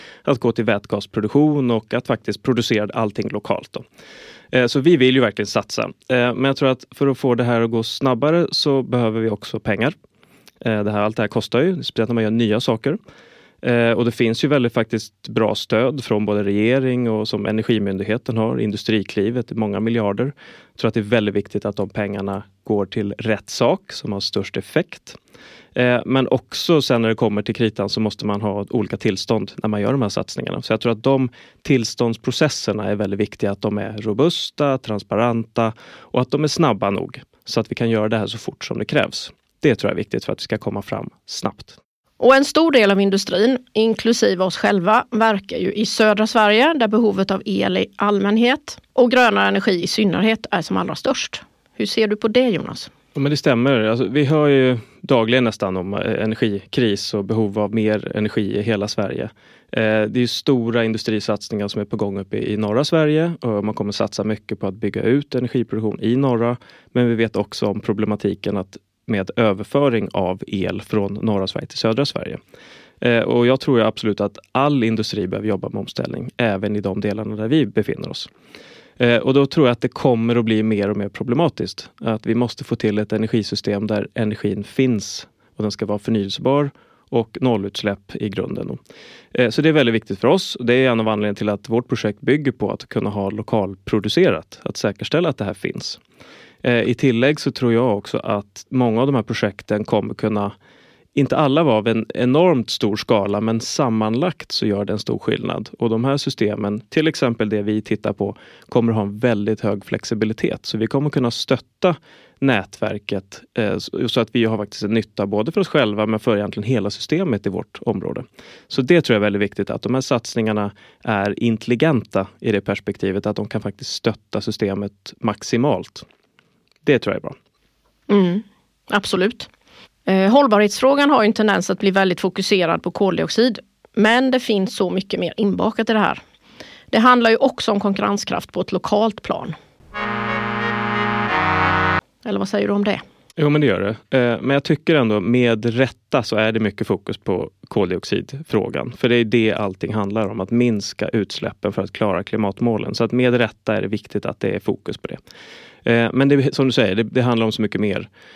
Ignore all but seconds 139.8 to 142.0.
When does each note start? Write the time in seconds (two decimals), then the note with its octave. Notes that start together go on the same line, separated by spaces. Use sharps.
139.93 A#2 G#3 C#5
140.27 C#5
140.60 A#4
140.93 G#4
141.26 F#2 D#3 F#3 F4
141.59 C#4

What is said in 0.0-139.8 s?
att gå till vätgasproduktion och att faktiskt producera allting lokalt. Då. Eh, så vi vill ju verkligen satsa. Eh, men jag tror att för att få det här att gå snabbare så behöver vi också pengar. Eh, det här, allt det här kostar ju, speciellt när man gör nya saker. Eh, och det finns ju väldigt faktiskt bra stöd från både regering och som Energimyndigheten har, Industriklivet, många miljarder. Jag tror att det är väldigt viktigt att de pengarna går till rätt sak som har störst effekt. Eh, men också sen när det kommer till kritan så måste man ha olika tillstånd när man gör de här satsningarna. Så jag tror att de tillståndsprocesserna är väldigt viktiga, att de är robusta, transparenta och att de är snabba nog så att vi kan göra det här så fort som det krävs. Det tror jag är viktigt för att det ska komma fram snabbt. Och en stor del av industrin, inklusive oss själva, verkar ju i södra Sverige där behovet av el i allmänhet och grönare energi i synnerhet är som allra störst. Hur ser du på det Jonas? Ja, men det stämmer. Alltså, vi hör ju dagligen nästan om eh, energikris och behov av mer energi i hela Sverige. Eh, det är stora industrisatsningar som är på gång uppe i norra Sverige och man kommer satsa mycket på att bygga ut energiproduktion i norra. Men vi vet också om problematiken att med överföring av el från norra Sverige till södra Sverige. Eh, och jag tror absolut att all industri behöver jobba med omställning, även i de delarna där vi befinner oss. Eh, och då tror jag att det kommer att bli mer och mer problematiskt. Att vi måste få till ett energisystem där energin finns och den ska vara förnyelsebar och nollutsläpp i grunden. Eh, så det är väldigt viktigt för oss. Det är en av anledningarna till att vårt projekt bygger på att kunna ha lokalproducerat, att säkerställa att det här finns. Eh, I tillägg så tror jag också att många av de här projekten kommer kunna inte alla var av en enormt stor skala men sammanlagt så gör det en stor skillnad. Och de här systemen, till exempel det vi tittar på, kommer ha en väldigt hög flexibilitet. Så vi kommer kunna stötta nätverket eh, så att vi har faktiskt en nytta både för oss själva men för egentligen hela systemet i vårt område. Så det tror jag är väldigt viktigt att de här satsningarna är intelligenta i det perspektivet att de kan faktiskt stötta systemet maximalt. Det tror jag är bra. Mm, absolut. Eh, hållbarhetsfrågan har en tendens att bli väldigt fokuserad på koldioxid. Men det finns så mycket mer inbakat i det här. Det handlar ju också om konkurrenskraft på ett lokalt plan.